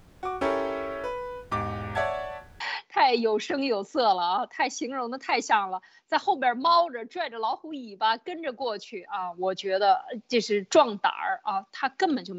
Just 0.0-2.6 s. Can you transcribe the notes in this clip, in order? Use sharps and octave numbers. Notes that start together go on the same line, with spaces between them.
F#4 D6
C#4 E4 G4 A4 A#4 C#5
B4
E1 G#2 G4 D6
C#5 D5 E5 F#5 A5 G#6